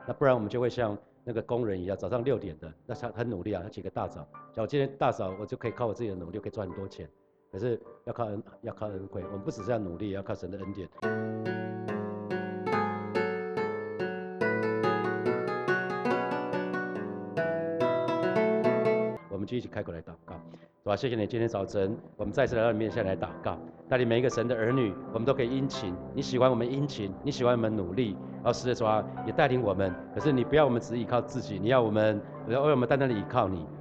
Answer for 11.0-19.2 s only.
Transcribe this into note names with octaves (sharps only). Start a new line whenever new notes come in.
A2 F#4
F#3
G#2
F#3
A4
G#2 G#4
F#3 A4
G#2 A4
F#3
A2 B4
A4
F#3 G#4
F#4
B2 A4
G#4
F#3 F#4
G#4
B3
B2 C#4
D4
F#3 D4
F#4
G#2
E3
B2 E4
E4
F#3
A3
B2 A3
A3